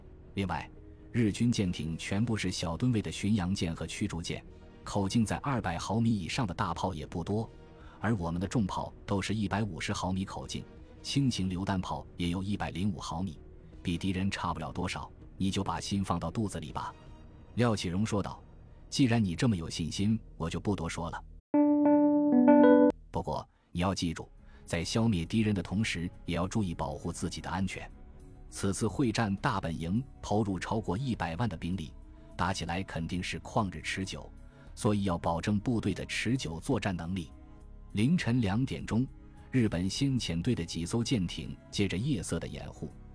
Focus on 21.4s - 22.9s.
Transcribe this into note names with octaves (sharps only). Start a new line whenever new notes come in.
D4
D4
B3
D4
B4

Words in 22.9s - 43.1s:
不过你要记住，在消灭敌人的同时，也要注意保护自己的安全。此次会战大本营投入超过一百万的兵力。”打起来肯定是旷日持久，所以要保证部队的持久作战能力。凌晨两点钟，日本先遣队的几艘舰艇借着夜色的掩护，